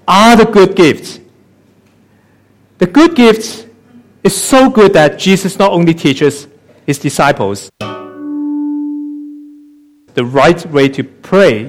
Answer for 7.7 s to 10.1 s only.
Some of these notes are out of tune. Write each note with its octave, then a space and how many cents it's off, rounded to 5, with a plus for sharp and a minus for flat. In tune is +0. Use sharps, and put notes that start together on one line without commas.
D4 +0 F#4 +10 D#5 +25